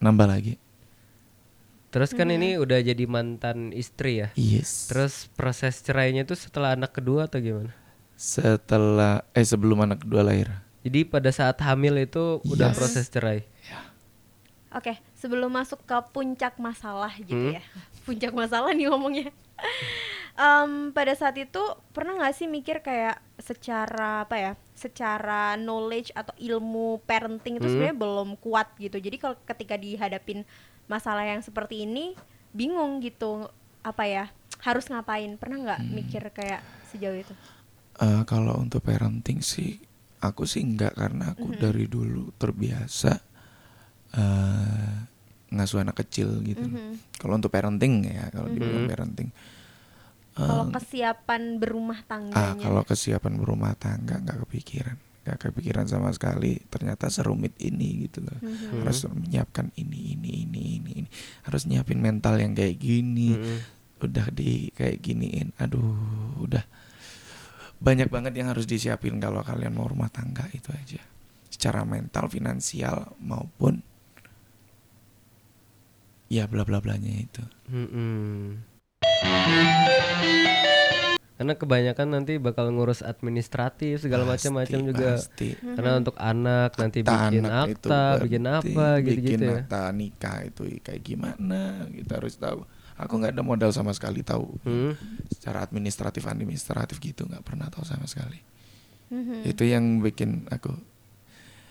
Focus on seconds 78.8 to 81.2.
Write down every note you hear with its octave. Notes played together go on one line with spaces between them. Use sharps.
E5
F#2
E3
G5
C5
F3
E4
F#5
D5
F4